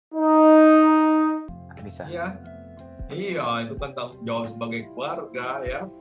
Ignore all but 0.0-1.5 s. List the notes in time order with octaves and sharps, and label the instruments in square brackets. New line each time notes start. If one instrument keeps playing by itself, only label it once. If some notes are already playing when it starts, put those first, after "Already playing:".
[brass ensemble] D#4